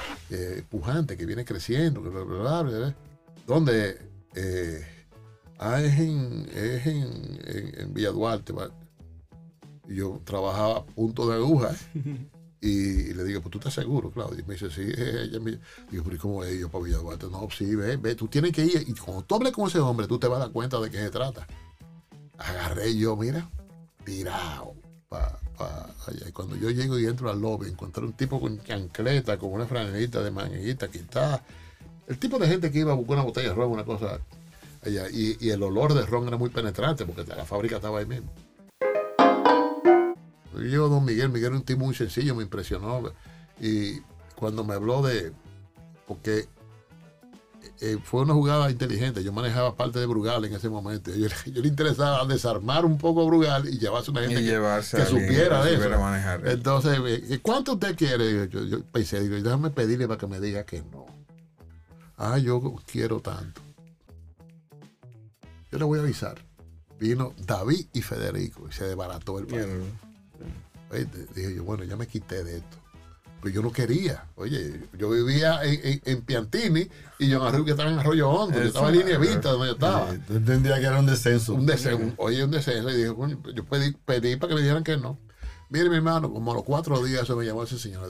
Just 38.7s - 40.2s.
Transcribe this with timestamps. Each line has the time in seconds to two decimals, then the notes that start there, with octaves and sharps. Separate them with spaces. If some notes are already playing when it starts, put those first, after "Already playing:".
38.82 G#4 C5
38.95 D#5
39.19 G#3 C4 C#4 D#4 F4 C5
39.45 D4 D#4 B4 G5
39.85 F4 D#5 F#5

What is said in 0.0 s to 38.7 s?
eh, pujante que viene creciendo, bla, bla, bla, donde eh, ah, es en, es en, en, Villa Duarte. yo trabajaba punto de aguja. ¿eh? Y, le digo, pues tú estás seguro, Claudio. Y me dice, sí, ella me digo, pero ¿y cómo es yo para Villa Duarte? No, sí, ve, ve, tú tienes que ir. Y cuando tú hables con ese hombre, tú te vas a dar cuenta de qué se trata. Agarré yo, mira, tirado allá. Y cuando yo llego y entro al lobby, encontré un tipo con chancleta, con una franelita de manguita quitada. El tipo de gente que iba a buscar una botella de ron, una cosa allá. Y, y el olor de ron era muy penetrante porque la fábrica estaba ahí mismo.